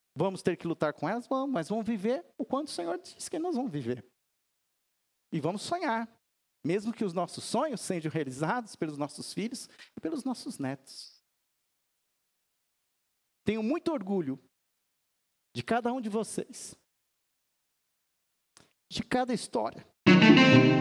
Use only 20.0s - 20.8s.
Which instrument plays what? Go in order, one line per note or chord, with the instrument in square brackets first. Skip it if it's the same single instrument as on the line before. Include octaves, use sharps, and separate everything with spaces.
[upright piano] D#3 [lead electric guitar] F#3
[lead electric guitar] A3
[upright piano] D#3
[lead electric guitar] C4
[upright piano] C3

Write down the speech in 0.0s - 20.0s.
Vamos ter que lutar com elas? Vamos, mas vamos viver o quanto o Senhor diz que nós vamos viver. E vamos sonhar, mesmo que os nossos sonhos sejam realizados pelos nossos filhos e pelos nossos netos. Tenho muito orgulho de cada um de vocês, de cada história